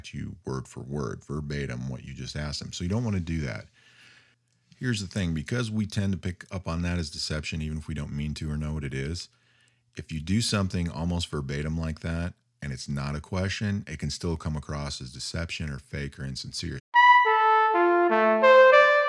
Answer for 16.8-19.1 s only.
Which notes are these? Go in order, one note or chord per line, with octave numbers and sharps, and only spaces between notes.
B5
A4
F4
A3
C5
D5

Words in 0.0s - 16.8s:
to you word for word, verbatim, what you just asked them. So you don't want to do that. Here's the thing because we tend to pick up on that as deception, even if we don't mean to or know what it is, if you do something almost verbatim like that, and it's not a question, it can still come across as deception or fake or insincere.